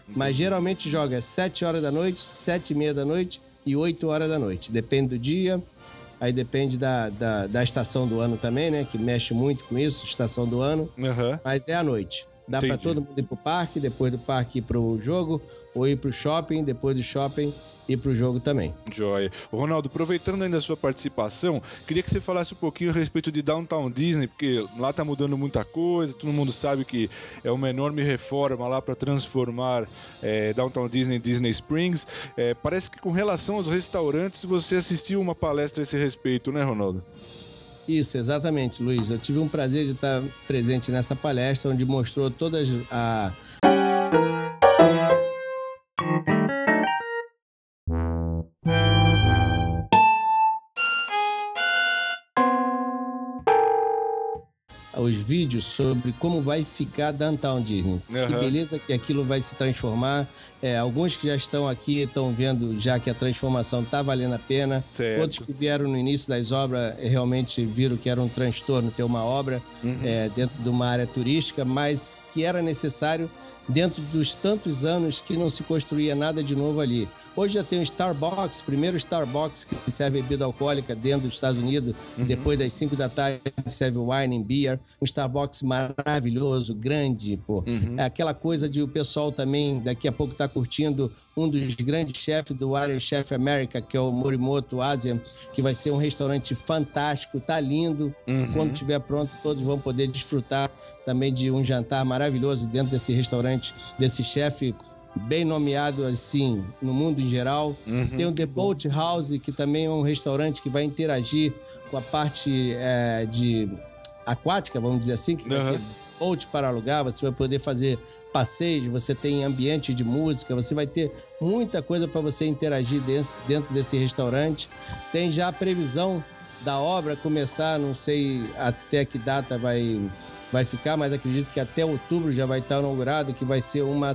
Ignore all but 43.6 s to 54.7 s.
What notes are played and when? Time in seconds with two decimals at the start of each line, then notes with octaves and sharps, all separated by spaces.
43.63 G3 C#4 F#5 G5
44.12 E3 A#4
44.62 A#4 C#5 D5 F#5 G5 A#5
44.79 E3 F3 E4
45.10 C5
45.99 D#3 F3 C#6
46.27 D#3 G3 A3
46.49 C#4
46.67 F#3 A3 D4 D#4 A4
46.83 G5 A#5
47.00 A#4
47.88 E2
48.66 G#1 E3 G5
49.21 E2
49.92 A5
50.77 F6
51.10 G#4
51.56 F5 F#6
52.37 B3 C4 F#5 C6 G#6
53.47 A4 A#4 G5 G#5